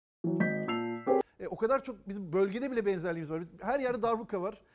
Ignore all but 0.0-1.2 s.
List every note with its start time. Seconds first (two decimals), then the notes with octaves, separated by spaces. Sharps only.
0.24 E3 F#3
0.40 G#1 D#5 G6 B6
0.67 A#2 A5 E6 C7 F7
1.06 C4 G4 G#4 A#4 B4 C#5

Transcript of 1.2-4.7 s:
E, o kadar çok bizim bölgede bile benzerliğimiz var. Biz, her yerde darbuka var.